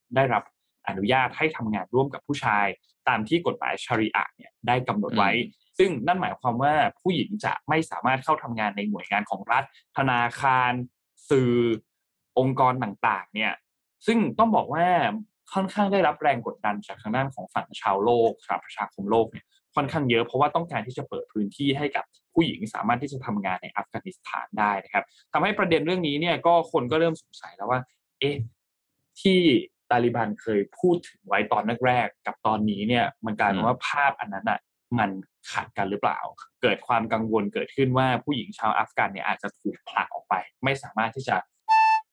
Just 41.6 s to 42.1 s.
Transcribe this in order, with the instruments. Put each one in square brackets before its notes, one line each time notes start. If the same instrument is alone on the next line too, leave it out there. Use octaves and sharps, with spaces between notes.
[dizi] A5